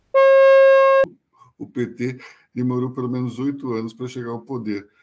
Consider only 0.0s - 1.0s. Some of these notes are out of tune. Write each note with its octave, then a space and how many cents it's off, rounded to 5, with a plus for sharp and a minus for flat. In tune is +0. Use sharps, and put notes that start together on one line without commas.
C#5 -45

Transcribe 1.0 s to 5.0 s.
o PT demorou pelo menos oito anos para chegar ao poder.